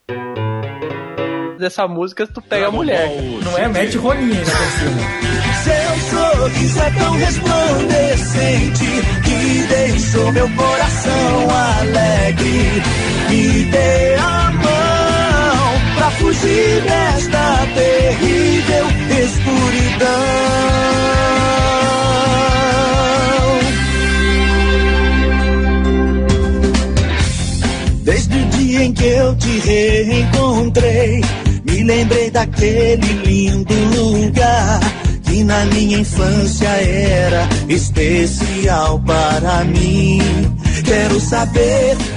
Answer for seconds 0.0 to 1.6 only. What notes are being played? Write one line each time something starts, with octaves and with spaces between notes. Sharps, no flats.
B2
A2
C#3
D#3
C#3 E3
C#3 E3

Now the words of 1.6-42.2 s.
dessa música, tu pega a mulher. Não é Matt Roninha por cima. Seu sorriso é tão resplandecente que deixou meu coração alegre. Me mão pra fugir desta terrível escuridão. Desde o dia em que eu te reencontrei, me lembrei daquele lindo lugar que na minha infância era especial para mim. Quero saber